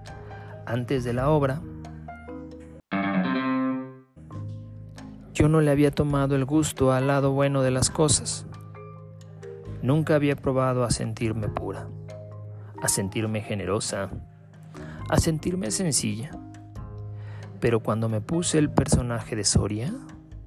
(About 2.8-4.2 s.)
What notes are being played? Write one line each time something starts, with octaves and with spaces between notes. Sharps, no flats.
G2
G2
F#2
C3
C3